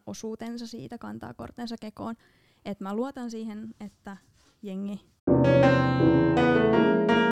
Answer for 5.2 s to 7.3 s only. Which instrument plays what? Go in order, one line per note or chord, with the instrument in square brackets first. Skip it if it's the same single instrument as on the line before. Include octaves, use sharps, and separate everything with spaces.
[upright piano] E2 C3 F3 A#3 D4
[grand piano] C#4
C4
[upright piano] E2 C#3 E3
[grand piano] B3
A3
[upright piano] F3 G#3 C#4 E4 G#4 [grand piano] A#3
[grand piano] A#3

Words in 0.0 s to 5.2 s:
osuutensa siitä, kantaa kortensa kekoon. Et mä luotan siihen, että jengi